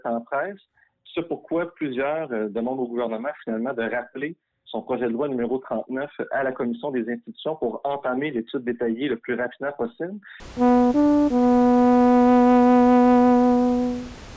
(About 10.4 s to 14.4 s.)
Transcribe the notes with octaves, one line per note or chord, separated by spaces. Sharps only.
B3
D4
B3